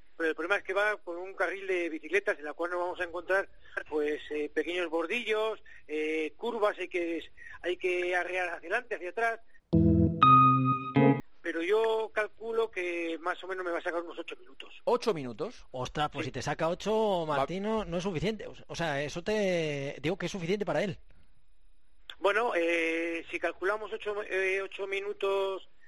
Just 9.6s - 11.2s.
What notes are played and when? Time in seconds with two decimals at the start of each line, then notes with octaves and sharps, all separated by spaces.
9.73 E2 G#2 E3
10.23 C3 D#6
10.96 C#3 A3 A#3 C4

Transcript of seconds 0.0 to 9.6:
pero el problema es que va por un carril de bicicletas en la cual nos vamos a encontrar pues eh, pequeños bordillos, eh, curvas, hay que, hay que arrear hacia adelante, hacia atrás,